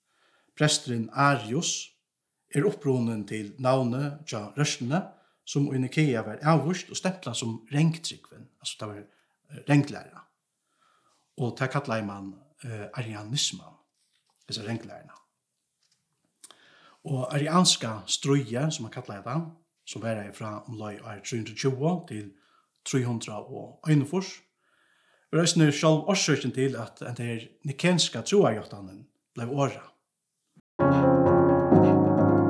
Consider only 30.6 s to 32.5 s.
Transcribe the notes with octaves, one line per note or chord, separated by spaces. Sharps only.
F2 C#3 F3 C#4
C4
F2 C#3 F3 C#4
C#4
G#2 D#3 F#3 C4
C#4
C#4
C#4
G#2 D#3 F#3 C#4
F4